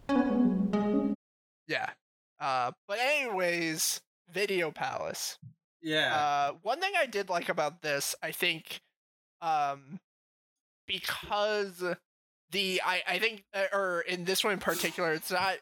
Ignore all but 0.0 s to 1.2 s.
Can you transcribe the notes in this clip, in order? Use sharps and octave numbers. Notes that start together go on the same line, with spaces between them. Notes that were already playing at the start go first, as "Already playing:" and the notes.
C#4
B3
G#3
F#3
G#3
G#3
C#4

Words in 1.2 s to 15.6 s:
yeah. Uh, but anyways, Video Palace. yeah. Uh, one thing I did like about this, I think, um, because the I I think, uh, or in this one in particular, it's not.